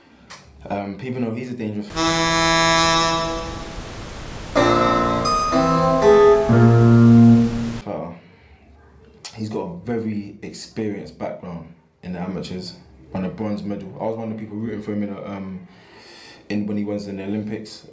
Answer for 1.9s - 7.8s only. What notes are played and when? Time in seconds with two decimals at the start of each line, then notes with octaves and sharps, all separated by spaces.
1.96 E3
4.56 A#1 D3 C4
5.25 D#6
5.52 E3 C4
6.02 A3 G#4
6.49 A#2 A#3